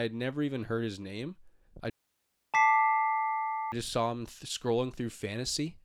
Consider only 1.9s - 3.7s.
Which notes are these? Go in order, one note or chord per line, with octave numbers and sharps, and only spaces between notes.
A5 D6 B6 C7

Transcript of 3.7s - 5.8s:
just saw him th- scrolling through fantasy.